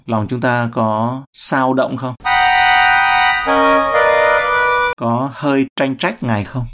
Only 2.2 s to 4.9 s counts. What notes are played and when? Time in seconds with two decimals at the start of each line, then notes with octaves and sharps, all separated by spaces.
2.25 F#5 G5 A#5 B5 D#6
3.47 C#4 A#4 D#5 G#5
3.94 A#4 B4 D5 D#5 F5
4.38 B4 D6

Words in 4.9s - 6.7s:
Có hơi tranh trách ngài không?